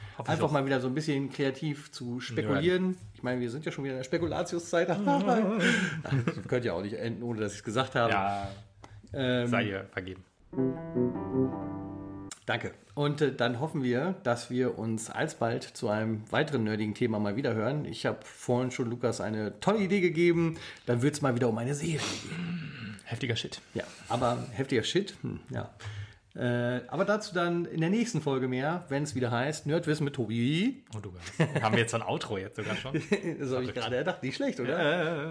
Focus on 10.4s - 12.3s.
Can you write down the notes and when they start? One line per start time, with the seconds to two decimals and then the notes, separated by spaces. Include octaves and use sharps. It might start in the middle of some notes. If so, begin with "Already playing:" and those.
10.53 F#3
10.57 C3 E3
10.76 E3
10.95 F#2 B2 F#3
11.14 G2 G3
11.33 G2 C3 G3
11.43 E3
11.52 G2 G3
11.62 D3 D4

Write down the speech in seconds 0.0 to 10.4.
Hoffe Einfach mal wieder so ein bisschen kreativ zu spekulieren. Ja. Ich meine, wir sind ja schon wieder in der Spekulatiuszeit. das könnte ja auch nicht enden, ohne dass ich es gesagt habe. Ja, ähm, sei ihr vergeben.